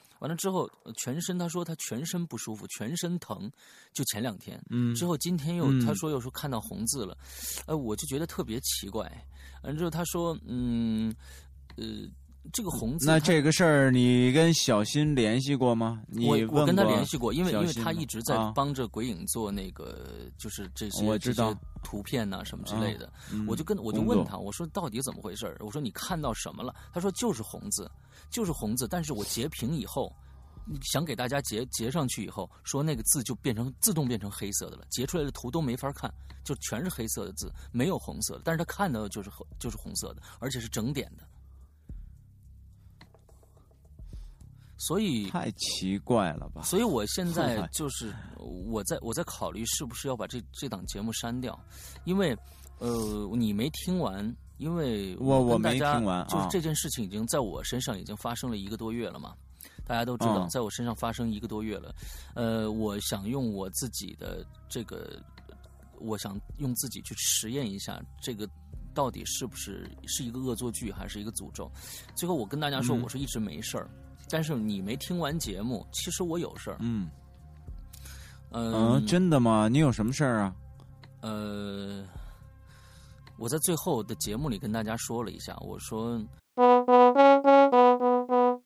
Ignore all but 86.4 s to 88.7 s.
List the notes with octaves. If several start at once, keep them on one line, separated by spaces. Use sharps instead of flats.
B3
B3
C#4
C#4
B3
B3
B3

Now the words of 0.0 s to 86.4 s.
完了之后，呃全身他说他全身不舒服，全身疼，就前两天。嗯之后今天又、嗯他说又说看到红字了，呃，我就觉得特别奇怪。完了之后他说，嗯，呃，这个红字那这个事儿你跟小新联系过吗？你我我跟他联系过，因为因为他一直在啊帮着鬼影做那个，就是这些我知道这些图片呐、什么之类的。嗯我就跟我就问他，我说到底怎么回事儿我说你看到什么了？他说就是红字，就是红字，但是我截屏以后。想给大家截截上去以后，说那个字就变成自动变成黑色的了，截出来的图都没法看，就全是黑色的字，没有红色的。但是他看到的就是红就是红色的，而且是整点的。所以太奇怪了吧？所以我现在 就是我在我在考虑是不是要把这这档节目删掉，因为呃你没听完，因为我我没听完啊就是这件事情已经在我身上已经发生了一个多月了嘛，大家都知道嗯，在我身上发生一个多月了，呃，我想用我自己的这个，我想用自己去实验一下这个。到底是不是是一个恶作剧，还是一个诅咒？最后我跟大家说，嗯我是一直没事儿，但是你没听完节目，其实我有事儿。嗯嗯、嗯，真的吗？你有什么事儿啊？呃，我在最后的节目里跟大家说了一下，我说